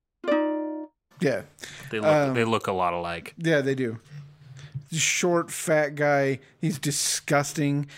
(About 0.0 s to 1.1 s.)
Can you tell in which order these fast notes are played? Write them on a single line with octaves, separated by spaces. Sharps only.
F4 D5 D#4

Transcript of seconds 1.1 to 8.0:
yeah They look Um, they look a lot alike. yeah they do. Short, fat guy. He's disgusting.